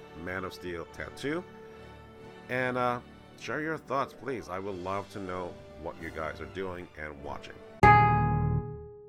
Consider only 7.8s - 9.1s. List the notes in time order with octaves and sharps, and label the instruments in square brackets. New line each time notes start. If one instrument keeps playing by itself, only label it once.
[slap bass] D#1 A#2 D3 [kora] G#4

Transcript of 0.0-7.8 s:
Man of Steel tattoo. And uh, share your thoughts, please. I would love to know what you guys are doing and watching.